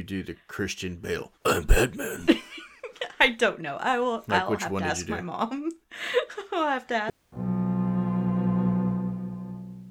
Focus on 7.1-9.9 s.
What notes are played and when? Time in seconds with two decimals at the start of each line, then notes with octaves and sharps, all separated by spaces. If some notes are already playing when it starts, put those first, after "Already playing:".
7.32 B1 F3